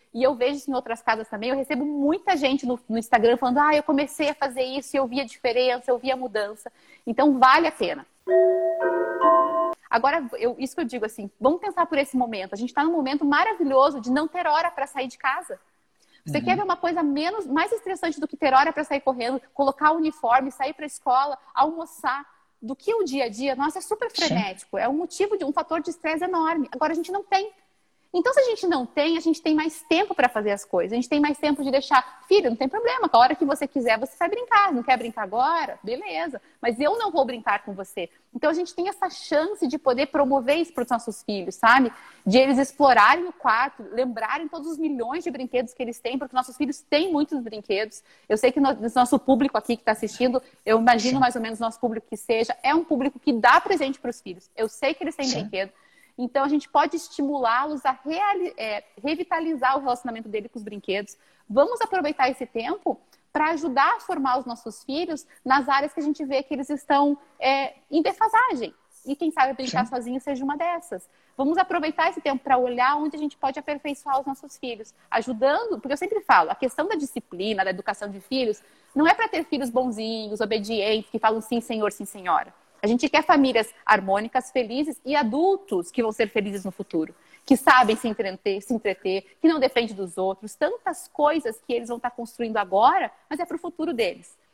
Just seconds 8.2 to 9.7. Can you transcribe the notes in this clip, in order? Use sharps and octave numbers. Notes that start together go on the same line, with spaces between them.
F#4 D5 E5
F4 A4 C5 C#5 A#5
D#4 F4 E5 A5 C6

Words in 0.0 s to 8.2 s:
e eu vejo isso em outras casas também. Eu recebo muita gente no, no Instagram falando: ah, eu comecei a fazer isso e eu vi a diferença, eu vi a mudança. Então, vale a pena.